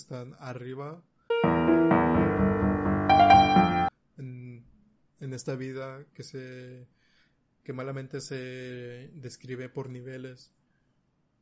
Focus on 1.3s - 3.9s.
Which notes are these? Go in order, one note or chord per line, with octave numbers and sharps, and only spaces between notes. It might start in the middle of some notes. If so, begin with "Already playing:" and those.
Already playing: A#4
E2
E3
E2
G1
G1
G1
G1
G1 G5
F5
G1 G5
F2